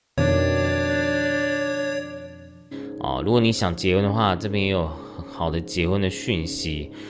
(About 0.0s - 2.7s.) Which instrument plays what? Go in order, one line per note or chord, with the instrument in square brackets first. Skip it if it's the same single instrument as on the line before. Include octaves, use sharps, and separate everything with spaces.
[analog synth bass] F2 [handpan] B2 D#3 [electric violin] D4 [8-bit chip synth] C#5